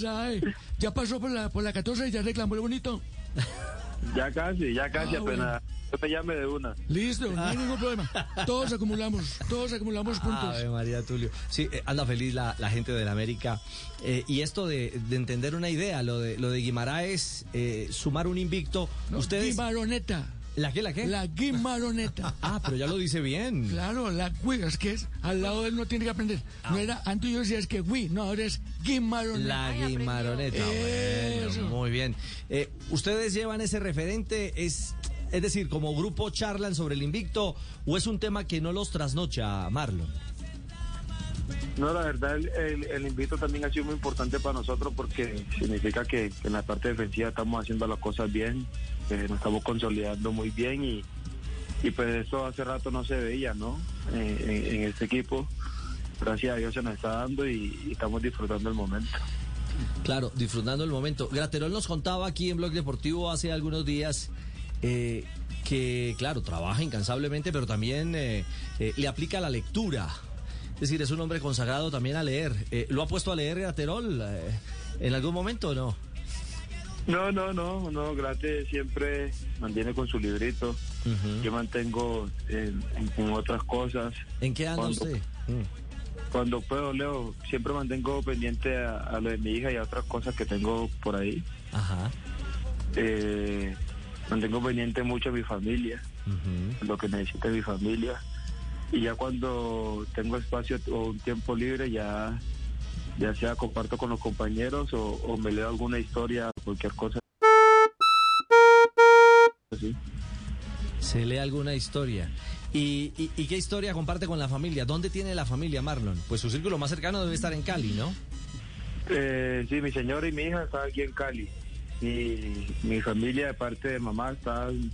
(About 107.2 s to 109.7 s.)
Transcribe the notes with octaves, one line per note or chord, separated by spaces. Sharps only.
A4
E6
A#4
A#4